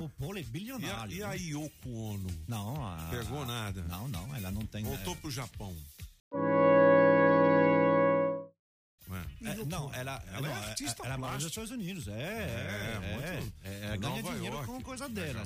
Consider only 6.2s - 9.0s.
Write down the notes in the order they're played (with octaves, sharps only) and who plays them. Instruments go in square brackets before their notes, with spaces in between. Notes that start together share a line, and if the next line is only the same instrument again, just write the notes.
[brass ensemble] G#2 E3 C#4 B4 C#5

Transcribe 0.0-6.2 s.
o Paul é E a, bilionário. e a né? Yoko Ono? Não, a- Pegou nada? Não, não, ela não tem. Voltou pro Japão.